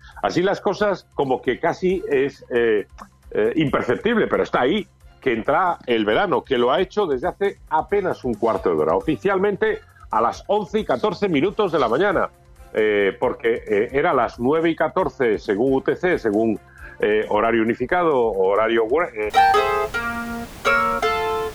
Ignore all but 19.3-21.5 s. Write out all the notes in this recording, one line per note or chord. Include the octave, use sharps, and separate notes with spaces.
A#4 E5 G5 A5
G#4 A4 C5 E5
A#3
A#3 A#4 C#5 E6
F4 A4 A5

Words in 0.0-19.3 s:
Así las cosas, como que casi es eh, eh, imperceptible, pero está ahí, que entra el verano, que lo ha hecho desde hace apenas un cuarto de hora, oficialmente a las 11 y 14 minutos de la mañana, eh, porque eh, era las 9 y 14 según UTC, según eh, horario unificado, horario